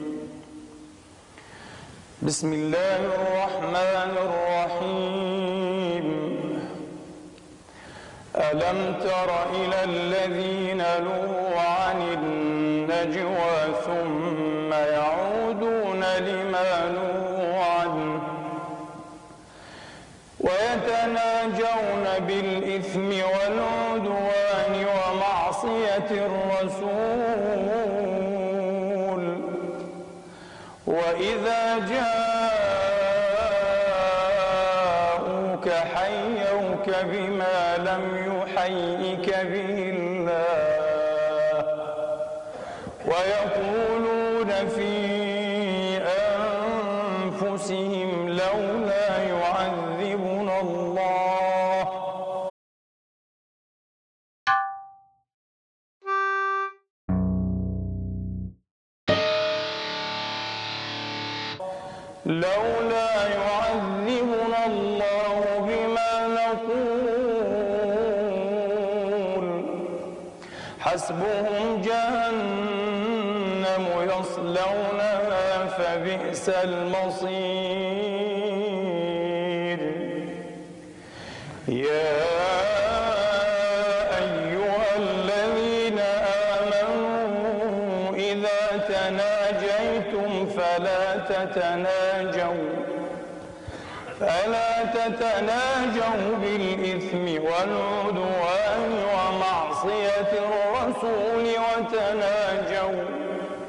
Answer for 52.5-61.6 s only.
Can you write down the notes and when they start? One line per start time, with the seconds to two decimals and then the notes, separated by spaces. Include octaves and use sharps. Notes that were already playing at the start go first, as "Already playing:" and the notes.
54.47 G5 C6 D6 F#6 G#6 A6
56.04 G4
57.09 B1 F#2
59.09 A2 D3 D#5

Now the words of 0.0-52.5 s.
بسم الله الرحمن الرحيم. ألم تر إلى الذين نهوا عن النجوى ثم يعودون لما نهوا عنه ويتناجون بالإثم والعدوان ومعصية الرسول. وإذا جاءوك حيوك بما لم يحيك به الله. في أنفسهم لولا يعذبنا الله